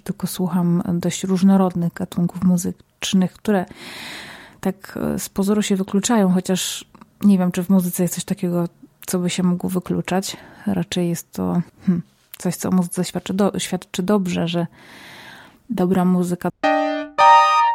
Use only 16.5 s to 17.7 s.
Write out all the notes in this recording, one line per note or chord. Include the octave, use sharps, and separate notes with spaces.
D4 D#5 G5
D5 G5 A#5 D#6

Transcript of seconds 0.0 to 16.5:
tylko słucham dość różnorodnych gatunków muzycznych, które tak e, z pozoru się wykluczają, chociaż nie wiem, czy w muzyce jest coś takiego, co by się mogło wykluczać. Raczej jest to hmm, coś, co o muzyce świadczy, do, świadczy dobrze, że dobra muzyka,